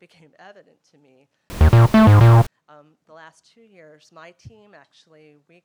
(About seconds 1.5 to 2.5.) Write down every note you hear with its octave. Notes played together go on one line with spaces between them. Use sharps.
D#2
A#2
A3
G#2
A#2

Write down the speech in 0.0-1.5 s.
became evident to me,